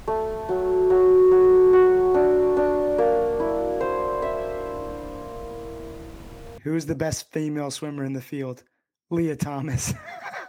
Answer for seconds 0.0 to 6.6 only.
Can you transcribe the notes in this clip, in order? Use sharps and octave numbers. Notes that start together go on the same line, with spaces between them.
A3
F#3
F#3
F#3
F#4
D4
D4
A#3
E4
C5
E5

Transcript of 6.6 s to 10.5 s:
Who's the best female swimmer in the field? Lia Thomas.